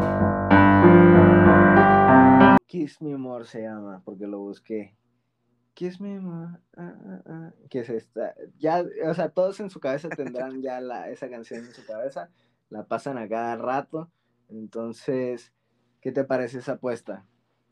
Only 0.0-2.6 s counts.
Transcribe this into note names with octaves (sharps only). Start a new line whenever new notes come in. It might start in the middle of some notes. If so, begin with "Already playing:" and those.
Already playing: G1
G1
G2
F3
G1
G1
G4
C3
G3